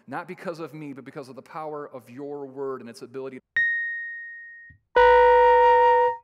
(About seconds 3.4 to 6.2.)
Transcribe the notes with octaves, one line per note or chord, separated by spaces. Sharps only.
A#6
B4 A#5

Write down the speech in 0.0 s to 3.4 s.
Not because of me, but because of the power of your word and its ability